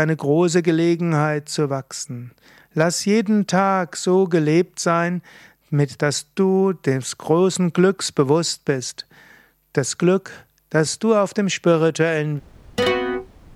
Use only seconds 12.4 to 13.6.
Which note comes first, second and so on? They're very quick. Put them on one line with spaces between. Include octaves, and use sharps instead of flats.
B3 C4 F#4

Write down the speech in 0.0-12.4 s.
eine große Gelegenheit zu wachsen. Lass jeden Tag so gelebt sein, mit dass du des großen Glücks bewusst bist. Das Glück, dass du auf dem spirituellen